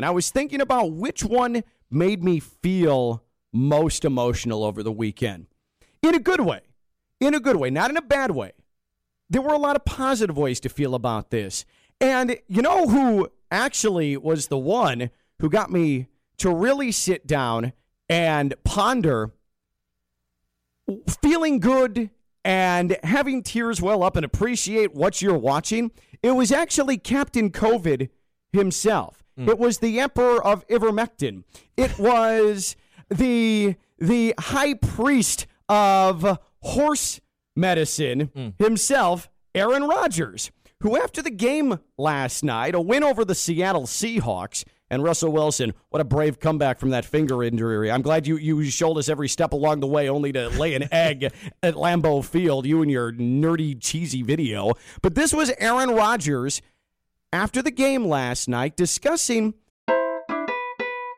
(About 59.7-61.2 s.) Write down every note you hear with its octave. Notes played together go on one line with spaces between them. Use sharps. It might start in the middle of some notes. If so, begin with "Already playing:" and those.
E4 C5 A#5
D4 E4
B4
B4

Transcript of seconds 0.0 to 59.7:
And I was thinking about which one made me feel most emotional over the weekend. In a good way. In a good way, not in a bad way there were a lot of positive ways to feel about this. And you know who actually was the one who got me to really sit down and ponder feeling good and having tears well up and appreciate what you're watching? It was actually Captain COVID himself. Hmm. It was the Emperor of Ivermectin. It was the the high priest of horse medicine hmm. himself, Aaron Rodgers, who after the game last night, a win over the Seattle Seahawks, and Russell Wilson, what a brave comeback from that finger injury. I'm glad you, you showed us every step along the way only to lay an egg at Lambeau Field, you and your nerdy, cheesy video. But this was Aaron Rodgers after the game last night discussing